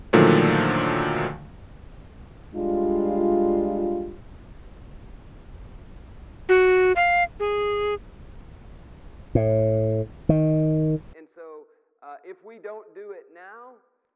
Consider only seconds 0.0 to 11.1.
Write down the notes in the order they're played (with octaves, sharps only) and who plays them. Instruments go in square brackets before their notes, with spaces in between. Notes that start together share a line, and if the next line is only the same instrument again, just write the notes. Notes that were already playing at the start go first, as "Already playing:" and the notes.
[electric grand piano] A#2 D3 D#3 F3 F#3 A3
[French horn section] G3 G#3 D4 F4
[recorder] F#4
F5
G#4
[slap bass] A2
D#3